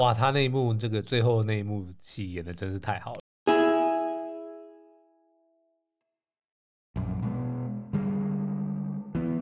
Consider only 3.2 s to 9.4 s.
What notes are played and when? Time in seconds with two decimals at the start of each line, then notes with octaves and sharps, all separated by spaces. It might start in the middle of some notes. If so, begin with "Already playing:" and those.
3.47 E4 G#4
6.96 A#1 F#2
7.22 B2 G#3 B3
7.93 D3 G3 G#3
9.15 E3 B3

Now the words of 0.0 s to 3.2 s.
哦、哇，她那一幕这个最后那一幕戏演的真是太好了。